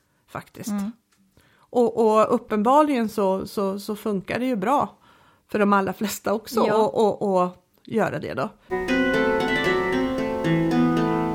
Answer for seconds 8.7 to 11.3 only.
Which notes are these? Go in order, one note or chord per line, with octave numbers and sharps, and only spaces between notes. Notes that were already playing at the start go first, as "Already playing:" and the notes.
Already playing: F#3 B3
C4 B4
A3 A4
C4 F#5
E5
D5
F#3 E5
C4
A3
E3
B3
A3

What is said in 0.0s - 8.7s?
Faktiskt. Mm. Och, och uppenbarligen så, så, så funkar det ju bra för de allra flesta också Ja. och, och, och göra det då.